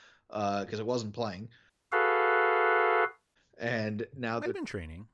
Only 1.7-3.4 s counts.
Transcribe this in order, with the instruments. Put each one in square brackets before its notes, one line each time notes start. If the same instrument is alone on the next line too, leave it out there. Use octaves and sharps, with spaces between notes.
[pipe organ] F#4 G#4 A4 B4 F5